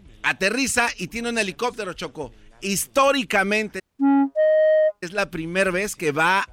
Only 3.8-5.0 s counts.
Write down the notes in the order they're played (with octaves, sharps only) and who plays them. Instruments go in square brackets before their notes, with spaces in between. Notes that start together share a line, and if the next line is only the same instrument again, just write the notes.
[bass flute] C#4
D#5